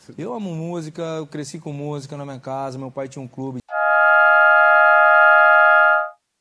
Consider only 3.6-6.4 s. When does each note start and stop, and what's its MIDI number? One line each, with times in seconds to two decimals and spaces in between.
3.71 6.06 75
3.71 6.06 77
3.71 6.06 80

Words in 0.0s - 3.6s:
Eu amo música, eu cresci com música na minha casa, meu pai tinha um clube